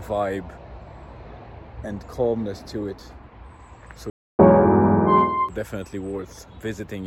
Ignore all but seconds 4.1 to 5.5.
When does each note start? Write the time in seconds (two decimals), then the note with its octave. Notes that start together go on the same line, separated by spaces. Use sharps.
4.39 B1 E2 G#2 C#5
4.65 G2
5.07 C6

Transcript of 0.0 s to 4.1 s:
vibe and calmness to it. So